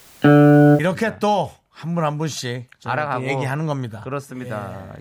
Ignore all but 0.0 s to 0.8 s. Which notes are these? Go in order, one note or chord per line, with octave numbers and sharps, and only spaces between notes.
D3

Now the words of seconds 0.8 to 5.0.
이렇게 또 한 분 한 분씩 알아가고 또 얘기하는 겁니다. 그렇습니다.